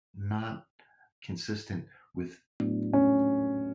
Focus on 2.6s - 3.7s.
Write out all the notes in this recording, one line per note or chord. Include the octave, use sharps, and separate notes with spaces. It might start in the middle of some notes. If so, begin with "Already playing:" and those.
Already playing: A2 F#3 B3 D4
C#4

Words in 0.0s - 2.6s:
not consistent with